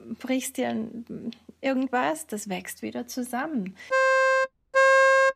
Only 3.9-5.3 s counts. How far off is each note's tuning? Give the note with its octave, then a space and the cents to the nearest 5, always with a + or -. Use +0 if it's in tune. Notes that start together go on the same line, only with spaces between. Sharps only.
C5 +15
C5 +40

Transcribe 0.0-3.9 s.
brichst dir irgendwas, das wächst wieder zusammen.